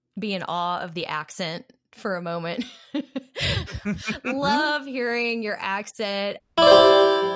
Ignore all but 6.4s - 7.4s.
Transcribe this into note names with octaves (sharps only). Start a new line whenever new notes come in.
E4 G4 C5 D5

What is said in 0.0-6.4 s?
be in awe of the accent for a moment. Love hearing your accent.